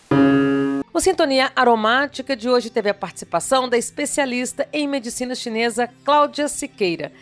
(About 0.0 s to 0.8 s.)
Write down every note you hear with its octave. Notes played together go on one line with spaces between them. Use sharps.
C#3